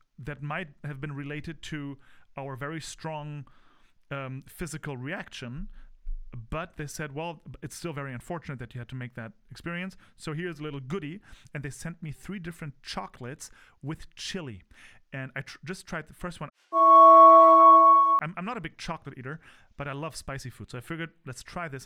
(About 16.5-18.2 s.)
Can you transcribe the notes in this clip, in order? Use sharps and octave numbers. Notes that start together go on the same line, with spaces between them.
E4 C#6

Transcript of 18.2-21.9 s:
I'm, I'm not a big chocolate eater, but I love spicy food. So I figured, let's try this.